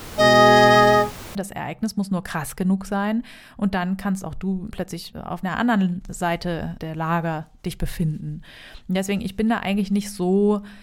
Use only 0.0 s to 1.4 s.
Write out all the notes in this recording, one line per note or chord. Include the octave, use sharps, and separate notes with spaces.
B2 G#3 G#4 D#5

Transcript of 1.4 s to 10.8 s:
Das Ereignis muss nur krass genug sein und dann kannst auch du plötzlich auf einer anderen Seite der Lager dich befinden. Und deswegen, ich bin da eigentlich nicht so